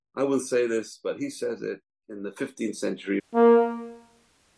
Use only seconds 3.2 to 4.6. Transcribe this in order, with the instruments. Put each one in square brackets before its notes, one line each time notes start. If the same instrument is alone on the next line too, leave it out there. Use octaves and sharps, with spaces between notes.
[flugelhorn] A#3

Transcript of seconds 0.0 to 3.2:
I will say this, but he says it in the 15th century.